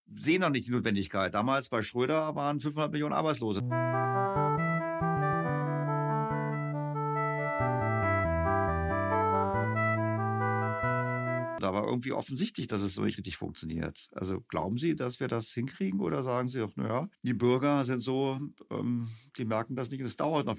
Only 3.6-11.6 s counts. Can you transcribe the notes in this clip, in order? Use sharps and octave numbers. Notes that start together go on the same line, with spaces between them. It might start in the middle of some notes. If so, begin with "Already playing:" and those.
Already playing: B2
E4
G4
G3
D3 A4
E3 E5
E4
E3 G4
D3 D5
E3
B3
D3
E4
A4
A3
D3 B4
E5
D4
A4
E5
D4
B2 G4
A2 E5
G2 E4
E2 E4
G2 G4
E2 D5
G2 E4
A4
G3
A2 B4
E5
E4
G4
B4
E5
B2 B4
E5
E4